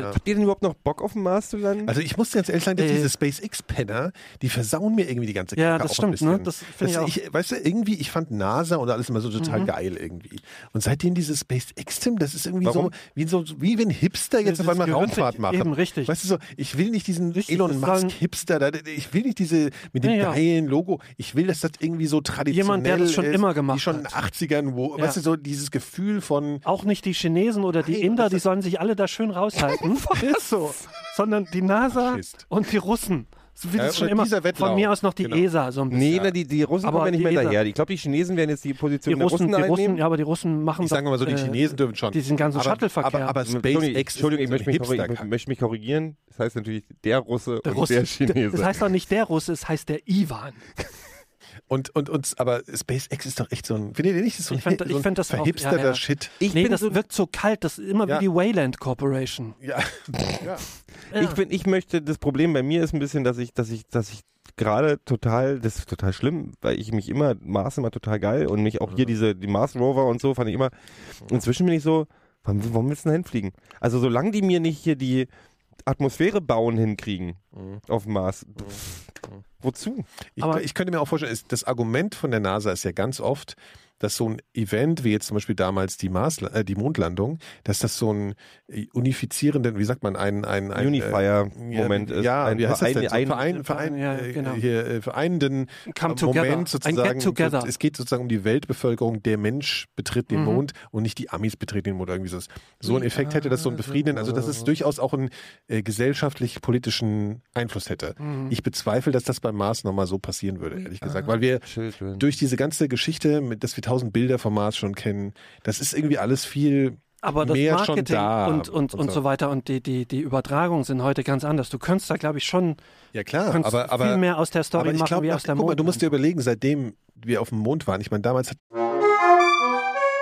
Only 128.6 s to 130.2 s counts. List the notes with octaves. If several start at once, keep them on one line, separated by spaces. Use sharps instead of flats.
A#2
C#3
G#4
F4
D6
B3
G5
C#5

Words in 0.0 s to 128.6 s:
Ja. Habt ihr denn überhaupt noch Bock auf dem Mars zu landen? Also ich muss dir ganz ehrlich sagen, dass Äh. diese SpaceX-Penner, die versauen mir irgendwie die ganze Ja, Kacke das auch stimmt, ein bisschen. ne? Das finde ich auch. Mhm. Weißt du, irgendwie, ich fand NASA und alles immer so total geil irgendwie. Und seitdem dieses SpaceX-Tim, das ist irgendwie Warum? so wie, so, wie wenn Hipster jetzt auf einmal Raumfahrt machen. eben, richtig. Weißt du so, ich will nicht diesen Richtig, Elon Musk-Hipster, ich will nicht diese mit dem Ja, geilen Logo. Ich will, dass das irgendwie so traditionell Jemand, der das schon ist, immer gemacht Wie schon in den hat. 80ern, wo, Ja. weißt du, so dieses Gefühl von, Auch nicht die Chinesen oder die Nein, Inder, die ist- sollen sich alle da schön raushalten. ist so. Sondern die NASA Faschist. und die Russen. So wie Ja, das schon immer. dieser Wettlauf. Von mir aus noch die Genau. ESA so ein bisschen. nee, na, die, die Russen Aber kommen ja nicht die mehr ESA daher. Ich glaube, die Chinesen werden jetzt die Die Position Russen, der die Russen Russen, einnehmen. ja, aber die Russen machen ich sage mal so, die äh, Chinesen dürfen schon. diesen ganzen aber, Shuttle-Verkehr. Aber, aber Entschuldigung, SpaceX Entschuldigung, ich möchte mich, möchte mich korrigieren. Das heißt natürlich der Russe der und Russe. der Chinese. Das heißt doch nicht der Russe, es heißt der Ivan. Und, und, und, aber SpaceX ist doch echt so ein, findet ihr nicht, das ist so ein, Ich find- so ich ein find das auch- verhipsterter ja, ja. Shit. ich nee, bin das so, wirkt so kalt, das ist immer Ja. wie die Wayland Corporation. Ja. ich bin, ich möchte, das Problem bei mir ist ein bisschen, dass ich, dass ich, dass ich gerade total, das ist total schlimm, weil ich mich immer, Mars immer total geil und mich auch hier diese, die Mars Rover und so fand ich immer, inzwischen bin ich so, warum, warum willst du denn da hinfliegen? Also solange die mir nicht hier die Atmosphäre bauen hinkriegen auf dem Mars, pff, wozu? Ich, Aber- ich könnte mir auch vorstellen, ist, das Argument von der NASA ist ja ganz oft, dass so ein Event, wie jetzt zum Beispiel damals die Mars, äh, die Mondlandung, dass das so ein äh, unifizierenden, wie sagt man, ein, ein, ein Unifier-Moment äh, ist. Ja, Ein wie heißt das denn? So Verein- Verein, Verein, Ja, äh, genau. hier, äh, vereinenden Come together. Moment Ein sozusagen. Get together. Es geht sozusagen um die Weltbevölkerung, der Mensch betritt den Mhm. Mond und nicht die Amis betreten den Mond. Irgendwie so. So ein Effekt hätte das so einen befriedenden, also dass es durchaus auch einen äh, gesellschaftlich-politischen Einfluss hätte. Mhm. Ich bezweifle, dass das beim Mars nochmal so passieren würde, ehrlich gesagt, weil wir Children. durch diese ganze Geschichte, mit, dass wir tausend Bilder vom Mars schon kennen, das ist irgendwie alles viel Aber das mehr Marketing schon da. und, und, und so weiter und die, die, die Übertragungen sind heute ganz anders. Du könntest da, glaube ich, schon Ja klar, aber, aber viel mehr aus der Story machen glaube, wie aus der guck mal, du musst dir überlegen, seitdem wir auf dem Mond waren, ich meine, damals, hat,